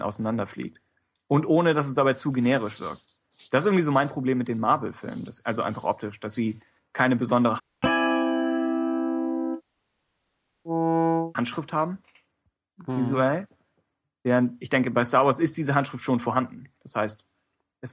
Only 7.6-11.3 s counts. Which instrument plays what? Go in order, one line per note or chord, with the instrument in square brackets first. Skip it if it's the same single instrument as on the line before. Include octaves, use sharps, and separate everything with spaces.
[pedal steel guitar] C4 E4 D5 G#5
[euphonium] E3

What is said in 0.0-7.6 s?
auseinanderfliegt. Und ohne, dass es dabei zu generisch wirkt. Das ist irgendwie so mein Problem mit den Marvel-Filmen, also einfach optisch, dass sie keine besondere